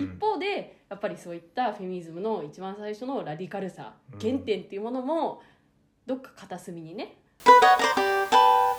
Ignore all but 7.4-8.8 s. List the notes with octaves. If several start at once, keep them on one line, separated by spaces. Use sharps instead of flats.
B4 B5
C#5 D#5 F#5
C5 D5 A#5
G4 D5
B4 G5 A5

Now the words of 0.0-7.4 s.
一方でやっぱりそういったフェミニズムの一番最初のラディカルさ、うん原点っていうものもどっか片隅にね